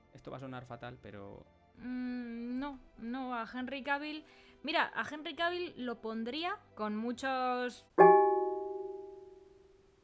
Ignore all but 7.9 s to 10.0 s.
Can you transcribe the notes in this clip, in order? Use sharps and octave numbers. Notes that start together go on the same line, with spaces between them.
E4 F#4 G4 D#5 G#5